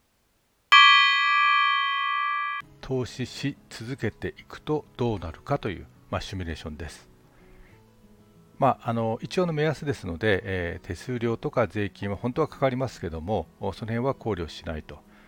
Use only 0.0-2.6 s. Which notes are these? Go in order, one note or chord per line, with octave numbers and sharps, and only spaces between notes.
C#6 D6 G#6 B6 D7 G7